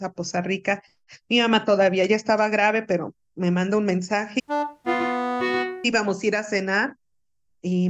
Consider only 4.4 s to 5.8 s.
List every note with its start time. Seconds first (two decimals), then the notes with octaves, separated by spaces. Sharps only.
4.49 D4
4.86 B3 F4
5.41 F#4